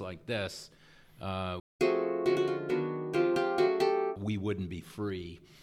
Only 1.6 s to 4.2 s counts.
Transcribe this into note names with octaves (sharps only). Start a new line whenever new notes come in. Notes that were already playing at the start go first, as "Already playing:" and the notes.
F3 A3 C4 F#4 G#4
D3 F3 G#3 C#4 F#4
F#4
F4
D#3 F#3 B3 D4 F#4
F3 G#3 C4 F4 G4
F4 G4
F#3 A3 C#4 F#4 G#4
G4 A4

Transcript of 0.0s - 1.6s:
like this, uh,